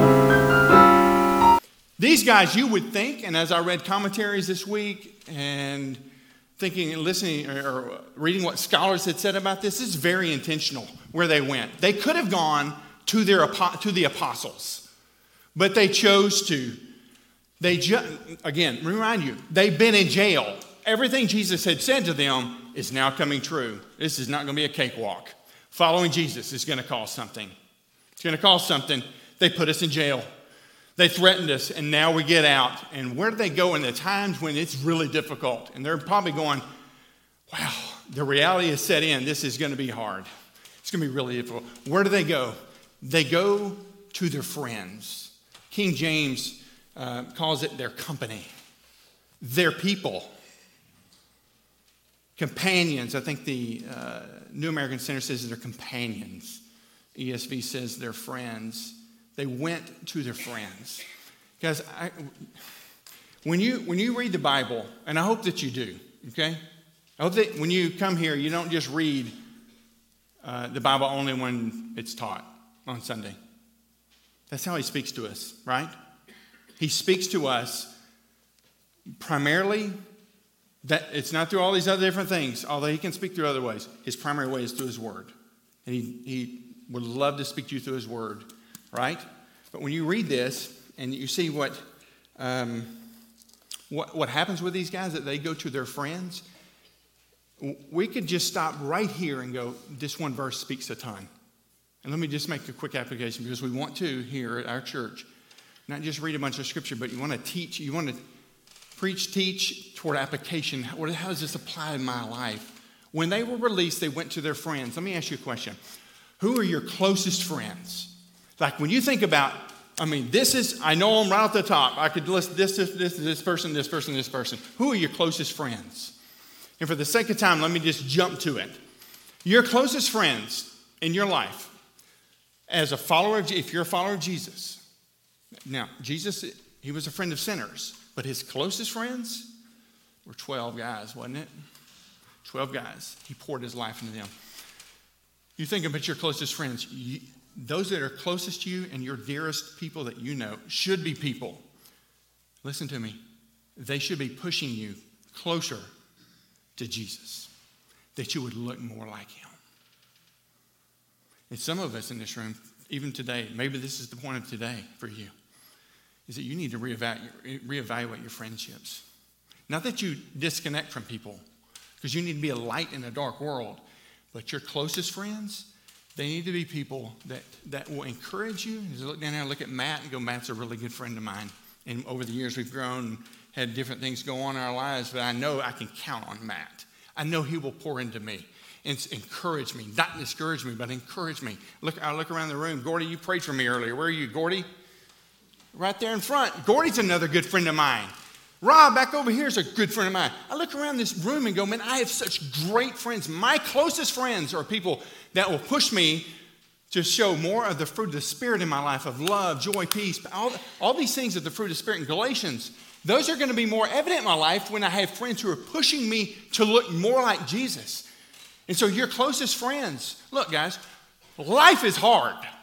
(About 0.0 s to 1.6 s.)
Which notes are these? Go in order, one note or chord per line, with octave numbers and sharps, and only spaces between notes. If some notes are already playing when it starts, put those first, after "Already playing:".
Already playing: C#3 G3 C4 E4
G6
F6
G3 C#4 F4 E6
A#5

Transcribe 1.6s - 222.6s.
These guys, you would think, and as I read commentaries this week and thinking and listening or reading what scholars had said about this, this is very intentional where they went. They could have gone to, their, to the apostles, but they chose to. They ju- again, remind you, they've been in jail. Everything Jesus had said to them is now coming true. This is not going to be a cakewalk. Following Jesus is going to cost something. It's going to cost something. They put us in jail. They threatened us, and now we get out. And where do they go in the times when it's really difficult? And they're probably going, wow, the reality is set in. This is going to be hard. It's going to be really difficult. Where do they go? They go to their friends. King James uh, calls it their company, their people, companions. I think the uh, New American Standard says they're companions. ESV says they're friends. They went to their friends. Guys, I, when, you, when you read the Bible, and I hope that you do, okay? I hope that when you come here, you don't just read uh, the Bible only when it's taught on Sunday. That's how he speaks to us, right? He speaks to us primarily that it's not through all these other different things, although he can speak through other ways. His primary way is through his word. And he, he would love to speak to you through his word right? But when you read this and you see what, um, what, what happens with these guys, that they go to their friends, we could just stop right here and go, this one verse speaks a ton. And let me just make a quick application because we want to here at our church not just read a bunch of scripture, but you want to teach, you want to preach, teach toward application. How does this apply in my life? When they were released, they went to their friends. Let me ask you a question Who are your closest friends? Like when you think about, I mean, this is, I know them right at the top. I could list this, this, this, this person, this person, this person. Who are your closest friends? And for the sake of time, let me just jump to it. Your closest friends in your life, as a follower of, if you're a follower of Jesus, now, Jesus, he was a friend of sinners, but his closest friends were 12 guys, wasn't it? 12 guys. He poured his life into them. You think about your closest friends. Those that are closest to you and your dearest people that you know should be people. Listen to me. They should be pushing you closer to Jesus, that you would look more like him. And some of us in this room, even today, maybe this is the point of today for you, is that you need to reevaluate your friendships. Not that you disconnect from people, because you need to be a light in a dark world, but your closest friends, they need to be people that, that will encourage you. I look down there and look at Matt and go, Matt's a really good friend of mine. And over the years, we've grown had different things go on in our lives, but I know I can count on Matt. I know he will pour into me and encourage me, not discourage me, but encourage me. Look, I look around the room. Gordy, you prayed for me earlier. Where are you, Gordy? Right there in front. Gordy's another good friend of mine. Rob, back over here, is a good friend of mine. I look around this room and go, man, I have such great friends. My closest friends are people that will push me to show more of the fruit of the Spirit in my life of love, joy, peace, all, all these things of the fruit of the Spirit in Galatians. Those are going to be more evident in my life when I have friends who are pushing me to look more like Jesus. And so, your closest friends, look, guys, life is hard.